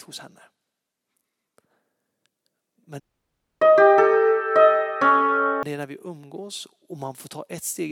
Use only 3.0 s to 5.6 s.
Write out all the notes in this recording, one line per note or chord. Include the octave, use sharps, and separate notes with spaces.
D#5
G4
A4
D#5
C#4